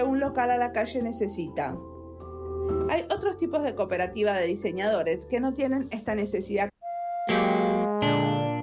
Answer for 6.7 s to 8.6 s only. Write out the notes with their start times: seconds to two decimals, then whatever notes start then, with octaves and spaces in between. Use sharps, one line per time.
6.82 F5
7.29 F#3 G#3 A#3 G4
8.02 A#2 D3 D4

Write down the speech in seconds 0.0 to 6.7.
un local a la calle necesita. Hay otros tipos de cooperativa de diseñadores que no tienen esta necesidad